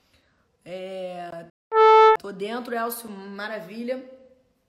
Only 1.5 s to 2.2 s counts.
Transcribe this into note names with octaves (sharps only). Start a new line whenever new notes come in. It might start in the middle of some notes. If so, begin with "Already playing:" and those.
A4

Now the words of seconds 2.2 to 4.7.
tô dentro, Elcio, maravilha.